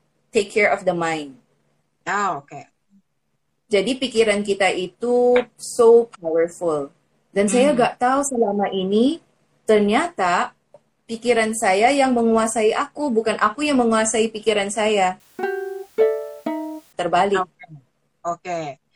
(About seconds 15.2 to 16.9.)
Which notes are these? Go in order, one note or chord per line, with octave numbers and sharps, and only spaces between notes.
F#4 G4
A4 D5 E5
D#4 E5